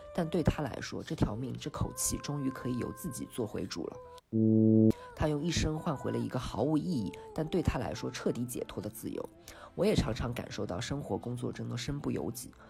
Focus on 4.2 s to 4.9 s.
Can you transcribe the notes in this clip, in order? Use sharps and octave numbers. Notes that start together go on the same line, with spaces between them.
A2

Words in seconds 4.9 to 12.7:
他用一生换回了一个毫无意义，但对他来说彻底解脱的自由。我也常常感受到，生活、工作真的身不由己。